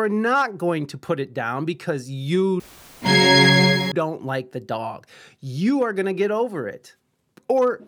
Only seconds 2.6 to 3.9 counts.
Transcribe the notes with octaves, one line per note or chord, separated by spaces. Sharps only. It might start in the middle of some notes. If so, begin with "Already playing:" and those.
C#3 F#3 A#5 G#6 C7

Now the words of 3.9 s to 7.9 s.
don't like the dog. You are going to get over it. Or